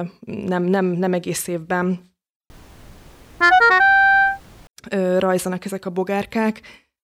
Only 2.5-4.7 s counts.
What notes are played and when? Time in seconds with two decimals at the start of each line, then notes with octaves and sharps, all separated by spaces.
3.42 F4
3.51 F#5
3.61 A#4
3.70 F#4
3.80 G5